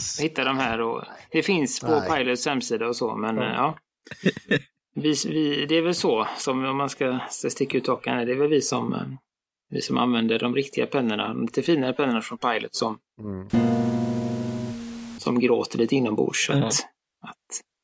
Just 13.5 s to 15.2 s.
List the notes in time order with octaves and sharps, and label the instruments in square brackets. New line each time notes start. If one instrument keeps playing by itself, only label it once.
[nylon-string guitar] G#2 B2 F4 [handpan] A#3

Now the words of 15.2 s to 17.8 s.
som gråter lite inombords. Ja. att, att,